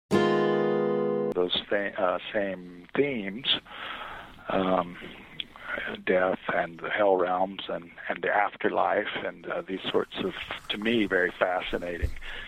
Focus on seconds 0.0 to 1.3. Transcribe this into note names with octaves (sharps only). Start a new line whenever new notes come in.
D#3 G#3 B3 F4